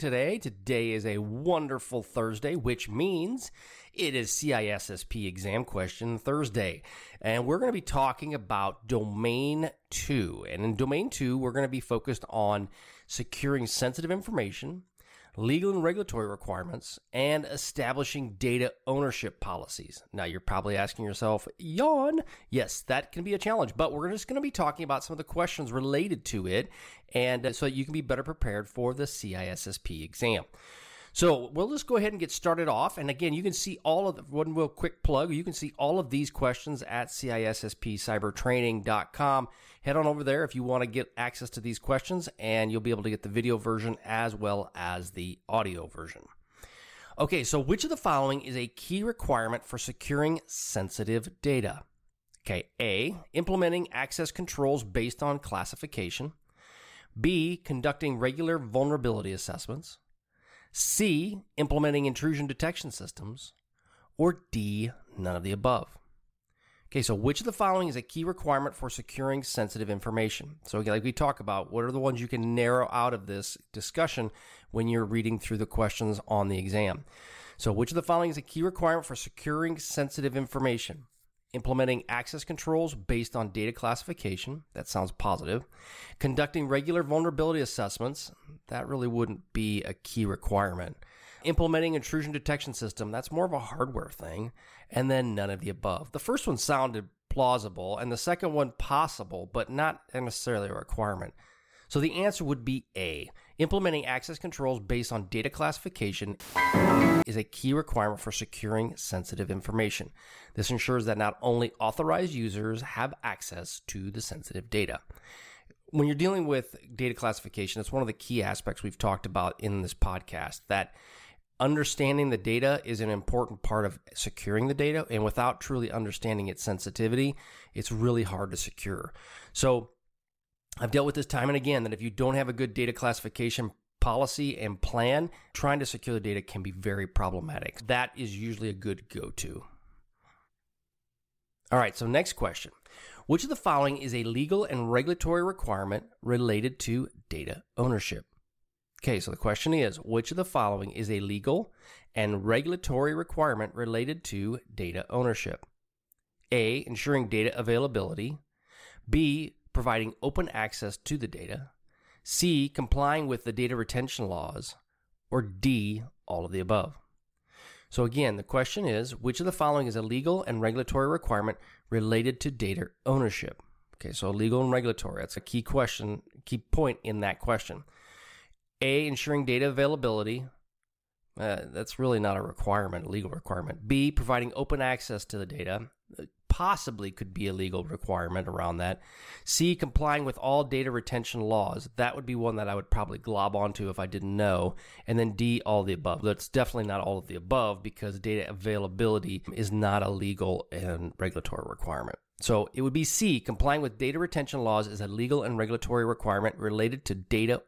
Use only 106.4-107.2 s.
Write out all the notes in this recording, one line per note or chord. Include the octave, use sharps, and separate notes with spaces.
B5 G6 B6 C7
A#1 F#2 D#3 F#3 G3
A#3 C#4 F4 D#6 E6
E3 E4 B6 C#7